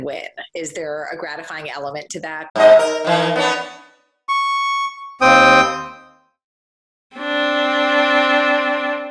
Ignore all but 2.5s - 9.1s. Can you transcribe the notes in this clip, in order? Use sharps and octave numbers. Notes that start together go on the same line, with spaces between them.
G#2 C3 D#5
A#4
D#3 E3
B3 C#4 D4
C#6
D#2 C4 G5 D#6
C4 D4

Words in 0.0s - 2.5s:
win. Is there a gratifying element to that?